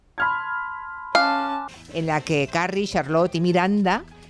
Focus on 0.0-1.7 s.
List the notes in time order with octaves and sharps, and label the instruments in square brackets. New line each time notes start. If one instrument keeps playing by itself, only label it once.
[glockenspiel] A5 C6 [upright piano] B5 F6 G#6
[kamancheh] C#4 A5 [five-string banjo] F5 [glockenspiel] G#5 D6 F#6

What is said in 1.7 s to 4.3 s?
en la que Carrie, Charlotte y Miranda